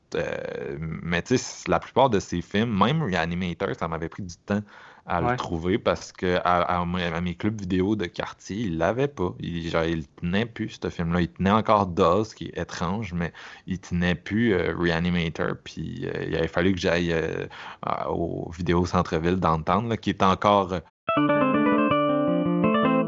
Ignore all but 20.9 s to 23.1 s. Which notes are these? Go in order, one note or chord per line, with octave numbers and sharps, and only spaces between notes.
E5
D3 D4 D5
D4 D5
G#3
C4 C5
A3 D4 D5
B4
A3
C5
D3 D4 D5
C4
F3
F3
A3 C5
D5
E3 C4 C5